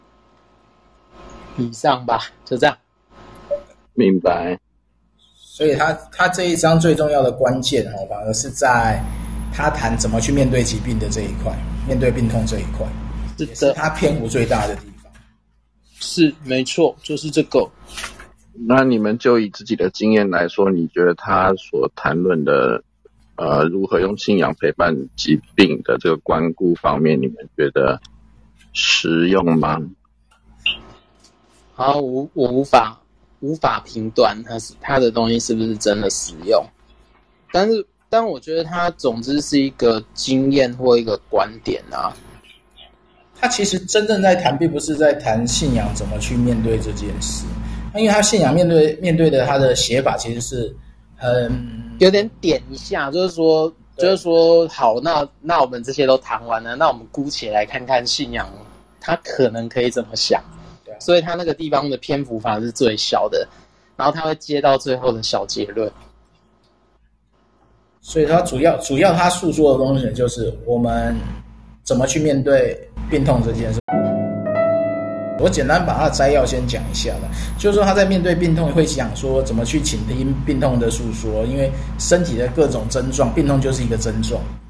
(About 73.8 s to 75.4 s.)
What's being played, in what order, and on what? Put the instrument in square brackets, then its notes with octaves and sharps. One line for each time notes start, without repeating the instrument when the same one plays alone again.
[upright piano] F#5
A1 G#2 F#3 E5
D#5
E5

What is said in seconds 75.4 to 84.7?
我简单把他的摘要先讲一下吧，就是说他在面对病痛会讲说怎么去倾听病痛的诉说，因为身体的各种症状，病痛就是一个症状，